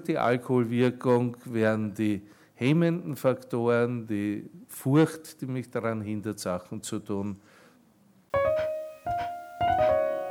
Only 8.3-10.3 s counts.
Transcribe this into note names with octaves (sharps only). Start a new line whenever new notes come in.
C#5
D#5
F5
F5
F#5
D#5
C#5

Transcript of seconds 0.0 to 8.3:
die Alkoholwirkung werden die hemmenden Faktoren, die Furcht, die mich daran hindert, Sachen zu tun,